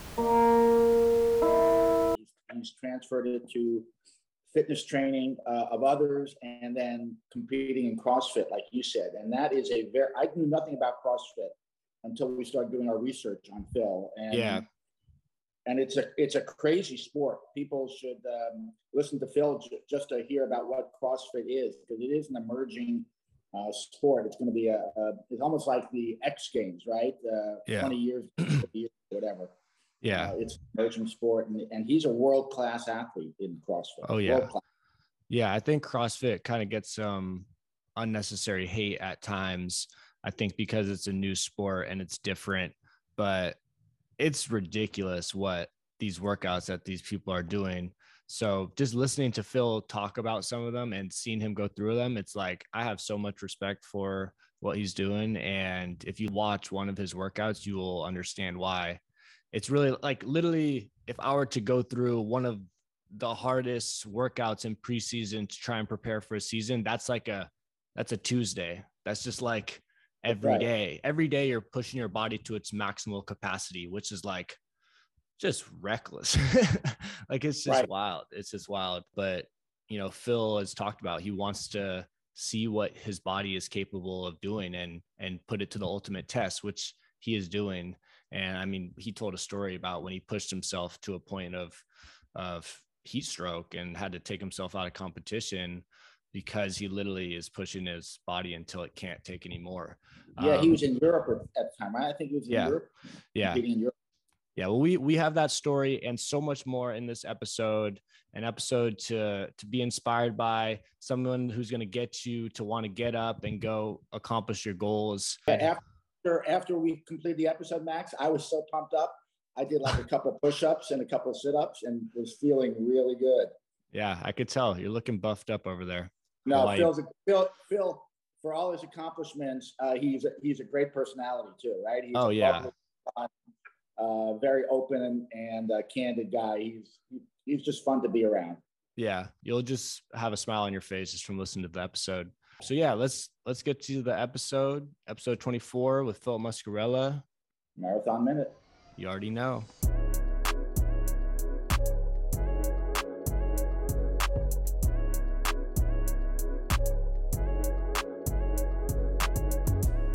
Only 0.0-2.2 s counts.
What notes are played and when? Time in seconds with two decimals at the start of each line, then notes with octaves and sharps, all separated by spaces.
0.18 A#3
1.42 E4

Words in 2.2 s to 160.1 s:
He's, he's transferred it to fitness training uh, of others, and then competing in CrossFit, like you said. And that is a very I knew nothing about CrossFit until we started doing our research on Phil. And yeah. And it's a it's a crazy sport. People should um, listen to Phil j- just to hear about what CrossFit is because it is an emerging uh, sport. It's going to be a, a, it's almost like the X Games, right? Uh, yeah. 20 years, whatever. Yeah. Uh, it's an emerging sport. And, and he's a world class athlete in CrossFit. Oh, yeah. Yeah. I think CrossFit kind of gets some unnecessary hate at times. I think because it's a new sport and it's different, but it's ridiculous what these workouts that these people are doing. So just listening to Phil talk about some of them and seeing him go through them, it's like I have so much respect for what he's doing. And if you watch one of his workouts, you will understand why. It's really like literally, if I were to go through one of the hardest workouts in preseason to try and prepare for a season, that's like a that's a Tuesday. That's just like every right. day. Every day you're pushing your body to its maximal capacity, which is like just reckless. like it's just right. wild. It's just wild. But you know, Phil has talked about he wants to see what his body is capable of doing and and put it to the ultimate test, which he is doing. And I mean, he told a story about when he pushed himself to a point of of heat stroke and had to take himself out of competition because he literally is pushing his body until it can't take anymore. Yeah, um, he was in Europe at the time, right? I think he was in yeah, Europe. Yeah. In Europe yeah well we we have that story and so much more in this episode an episode to to be inspired by someone who's going to get you to want to get up and go accomplish your goals after after we completed the episode max i was so pumped up. I did like a couple push-ups and a couple of sit-ups and was feeling really good. Yeah i could tell. You're looking buffed up over there. No phil's a, phil phil for all his accomplishments uh, he's a, he's a great personality too right? He's oh yeah. uh, very open and, and uh, candid guy. He's he's just fun to be around. Yeah, you'll just have a smile on your face just from listening to the episode. So yeah, let's let's get to the episode, episode 24 with Phil Muscarella. Marathon Minute. You already know.